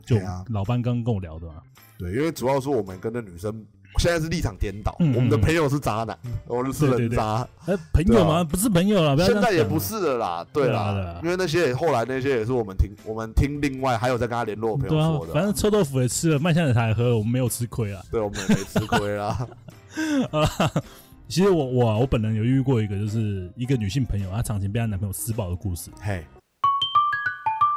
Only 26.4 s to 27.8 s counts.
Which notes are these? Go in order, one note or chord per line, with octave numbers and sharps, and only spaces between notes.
C#6
G7
D6
G#6
F#6
A5
D6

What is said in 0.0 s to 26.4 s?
就老班刚刚跟我聊的嘛。对，因为主要是我们跟那女生现在是立场颠倒，我们的朋友是渣男，我们是人渣，哎，朋友吗？啊不是朋友了，现在也不是了啦，对啦因为那些也后来那些也是我们听我们听另外还有在跟他联络朋友说，的啊，反正臭豆腐也吃了，麦香奶茶也喝了，我们没有吃亏啊。对我们也没吃亏啦，啊，其实我我啊我本人有遇过一个，就是一个女性朋友，她长期被她男朋友施暴的故事，嘿，